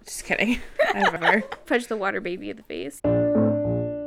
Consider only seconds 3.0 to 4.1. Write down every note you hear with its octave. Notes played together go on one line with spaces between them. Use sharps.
A#1 D4
A2 A3 C4
A#1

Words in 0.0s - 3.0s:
Just kidding. Never. Punch the water baby in the face.